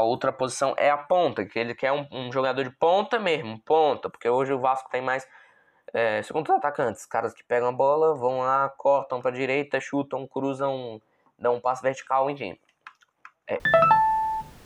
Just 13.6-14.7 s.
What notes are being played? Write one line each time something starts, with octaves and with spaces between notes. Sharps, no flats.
A6
E5
E6
A5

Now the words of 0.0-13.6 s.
outra posição é a ponta, que ele quer um, um jogador de ponta mesmo, ponta, porque hoje o Vasco tem mais é, segundos atacantes, caras que pegam a bola, vão lá, cortam para direita, chutam, cruzam, dão um passo vertical, enfim. É